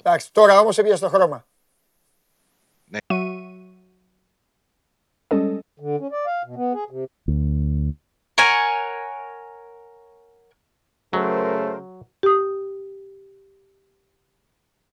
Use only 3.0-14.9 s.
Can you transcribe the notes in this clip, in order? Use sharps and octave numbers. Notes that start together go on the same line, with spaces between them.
F#3 F#4 E5 C#6 D#7
G3 G#3 C#4 A4 D#5
D3
C#4
D5
F5
B2
B3
G#4
C3
D2
A#4 C#5 F#5 G#5
C#3 F#3 A3 A#4 C5
G4 D#6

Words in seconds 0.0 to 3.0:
Εντάξει, τώρα όμως έπιασε το χρώμα. Ναι,